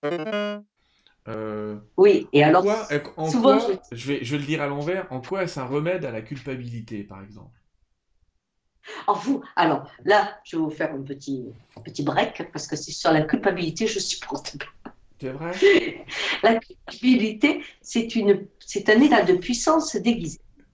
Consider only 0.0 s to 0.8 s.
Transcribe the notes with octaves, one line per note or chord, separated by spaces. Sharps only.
D3
F3
D#3
A3
G#3